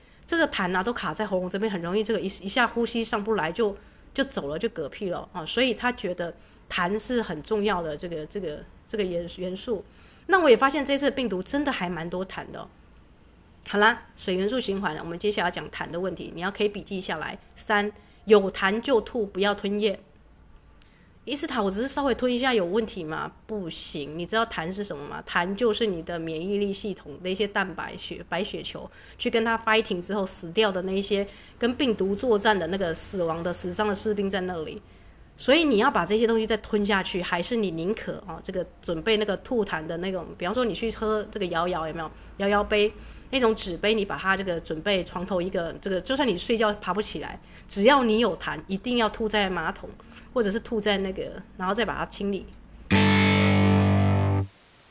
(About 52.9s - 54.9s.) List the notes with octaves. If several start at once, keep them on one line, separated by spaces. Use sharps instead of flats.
G2 A4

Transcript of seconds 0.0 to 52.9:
这个痰啊，都卡在喉咙这边，很容易这个一一下呼吸上不来就就走了，就嗝屁了啊！所以他觉得痰是很重要的这个这个这个元元素。那我也发现这次病毒真的还蛮多痰的。好啦，水元素循环，我们接下来讲痰的问题，你要可以笔记下来。三，有痰就吐，不要吞咽。伊斯塔，我只是稍微吞一下有问题吗？不行，你知道痰是什么吗？痰就是你的免疫力系统的一些蛋白血白血球，去跟它 fighting 之后死掉的那一些 跟病毒作战的那个死亡的死伤的士兵在那里，所以你要把这些东西再吞下去，还是你宁可啊这个准备那个吐痰的那种，比方说你去喝这个摇摇有没有摇摇杯那种纸杯，你把它这个准备床头一个这个，就算你睡觉爬不起来，只要你有痰，一定要吐在马桶。或者是吐在那个，然后再把它清理。